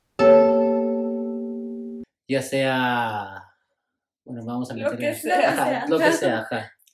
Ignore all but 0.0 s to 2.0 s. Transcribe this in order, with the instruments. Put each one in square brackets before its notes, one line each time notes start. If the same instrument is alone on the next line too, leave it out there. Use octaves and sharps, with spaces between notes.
[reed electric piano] A#3 B3 G4 [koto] A4 [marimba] C#5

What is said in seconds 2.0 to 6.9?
ya sea... Bueno, vamos a Lo meter que en- sea. Ajá, lo que sea, ajá.